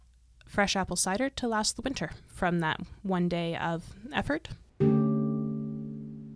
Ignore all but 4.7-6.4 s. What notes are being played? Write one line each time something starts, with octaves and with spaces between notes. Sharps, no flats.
D3 A3 C#4 G4